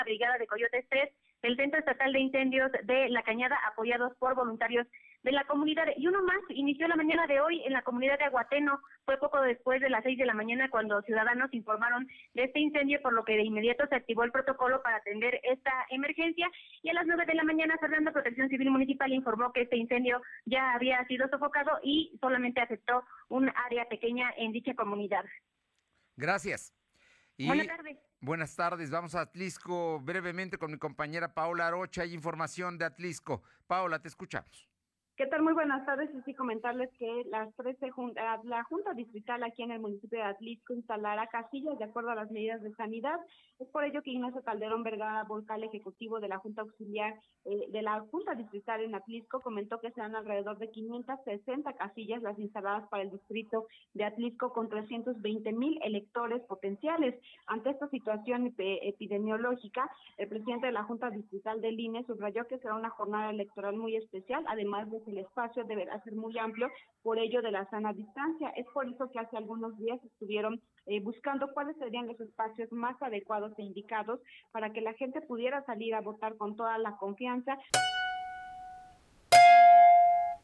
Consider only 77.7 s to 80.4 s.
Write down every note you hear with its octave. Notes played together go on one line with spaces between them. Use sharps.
F#5
F5 G#5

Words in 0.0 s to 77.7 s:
Brigada de Coyotes 3, el Centro Estatal de Incendios de La Cañada, apoyados por voluntarios de la comunidad. Y uno más inició la mañana de hoy en la comunidad de Aguateno. Fue poco después de las seis de la mañana cuando ciudadanos informaron de este incendio, por lo que de inmediato se activó el protocolo para atender esta emergencia. Y a las nueve de la mañana, Fernando Protección Civil Municipal informó que este incendio ya había sido sofocado y solamente afectó un área pequeña en dicha comunidad. Gracias. Buenas tardes. Buenas tardes. Vamos a Atlisco brevemente con mi compañera Paula Arocha. Hay información de Atlisco. Paula, te escuchamos. ¿Qué tal? Muy buenas tardes. Y sí, comentarles que las 13 junta, la Junta Distrital aquí en el municipio de Atlisco instalará casillas de acuerdo a las medidas de sanidad. Es por ello que Ignacio Calderón Vergara, vocal ejecutivo de la Junta Auxiliar eh, de la Junta Distrital en Atlisco, comentó que serán alrededor de 560 casillas las instaladas para el distrito de Atlisco con 320 mil electores potenciales. Ante esta situación epidemiológica, el presidente de la Junta Distrital del INE subrayó que será una jornada electoral muy especial, además de que el espacio deberá ser muy amplio, por ello de la sana distancia. Es por eso que hace algunos días estuvieron eh, buscando cuáles serían los espacios más adecuados e indicados para que la gente pudiera salir a votar con toda la confianza,